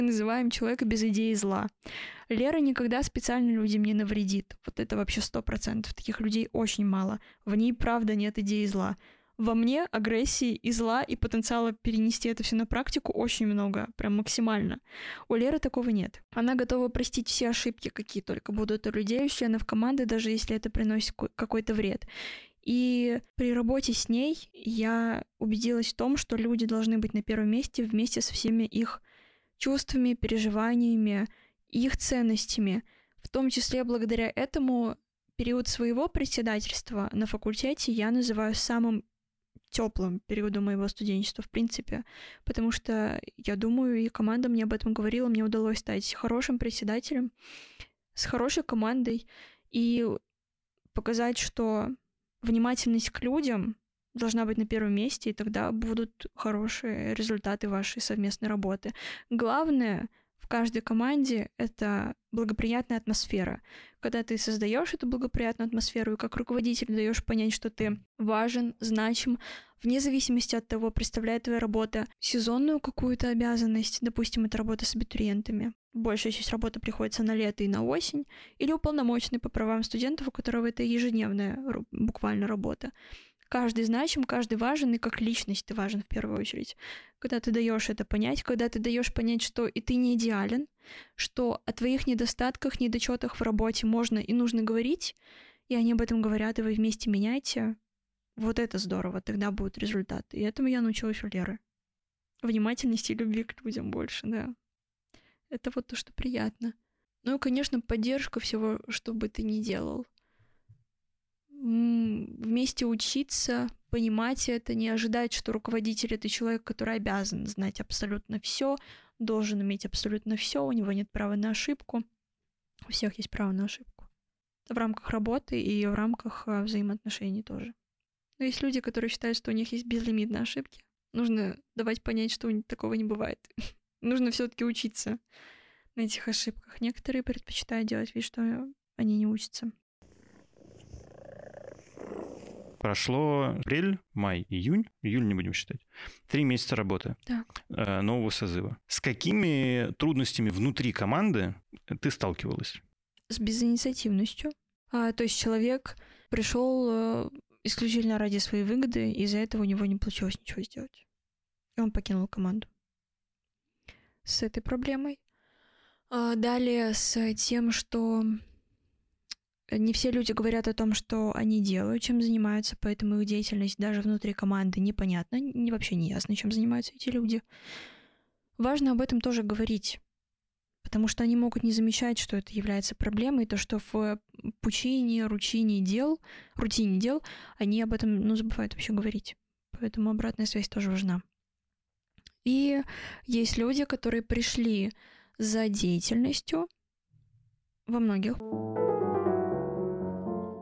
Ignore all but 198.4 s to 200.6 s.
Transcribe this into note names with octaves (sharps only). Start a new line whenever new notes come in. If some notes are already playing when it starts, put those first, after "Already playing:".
Already playing: A3
A2
F3 A4 B4
G#4 A#4
G2 F#4 G#4
F4 G4
F#3 E4 F#4
C#2
F#3
F#2
A3 F4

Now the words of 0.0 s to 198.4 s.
называем человека без идеи зла. Лера никогда специально людям не навредит. Вот это вообще сто процентов. Таких людей очень мало. В ней, правда, нет идеи зла. во мне агрессии и зла, и потенциала перенести это все на практику очень много, прям максимально. У Леры такого нет. Она готова простить все ошибки, какие только будут у людей, у членов команды, даже если это приносит какой-то вред. И при работе с ней я убедилась в том, что люди должны быть на первом месте вместе со всеми их чувствами, переживаниями, их ценностями. В том числе благодаря этому период своего председательства на факультете я называю самым теплым периодом моего студенчества, в принципе, потому что я думаю, и команда мне об этом говорила, мне удалось стать хорошим председателем, с хорошей командой и показать, что внимательность к людям должна быть на первом месте, и тогда будут хорошие результаты вашей совместной работы. Главное в каждой команде это благоприятная атмосфера. Когда ты создаешь эту благоприятную атмосферу и как руководитель даешь понять, что ты важен, значим, вне зависимости от того, представляет твоя работа сезонную какую-то обязанность, допустим, это работа с абитуриентами, большая часть работы приходится на лето и на осень, или уполномоченный по правам студентов, у которого это ежедневная буквально работа. Каждый значим, каждый важен, и как личность ты важен в первую очередь. Когда ты даешь это понять, когда ты даешь понять, что и ты не идеален, что о твоих недостатках, недочетах в работе можно и нужно говорить, и они об этом говорят, и вы вместе меняете, вот это здорово, тогда будет результат. И этому я научилась у Леры. Внимательности и любви к людям больше, да. Это вот то, что приятно. Ну и, конечно, поддержка всего, что бы ты ни делал вместе учиться, понимать это, не ожидать, что руководитель это человек, который обязан знать абсолютно все, должен иметь абсолютно все, у него нет права на ошибку. У всех есть право на ошибку. В рамках работы и в рамках а, взаимоотношений тоже. Но есть люди, которые считают, что у них есть безлимитные ошибки. Нужно давать понять, что такого не бывает. Нужно все-таки учиться на этих ошибках. Некоторые предпочитают делать вид, что они не учатся. Прошло апрель, май, июнь, июль не будем считать. Три месяца работы так. Э, нового созыва. С какими трудностями внутри команды ты сталкивалась? С безинициативностью. А, то есть человек пришел э, исключительно ради своей выгоды, и из-за этого у него не получилось ничего сделать. И он покинул команду. С этой проблемой. А далее с тем, что не все люди говорят о том, что они делают, чем занимаются, поэтому их деятельность даже внутри команды непонятна, не, вообще не ясно, чем занимаются эти люди. Важно об этом тоже говорить, потому что они могут не замечать, что это является проблемой, то, что в пучине, рутине дел, рутине дел, они об этом, ну, забывают вообще говорить. Поэтому обратная связь тоже важна. И есть люди, которые пришли за деятельностью, во многих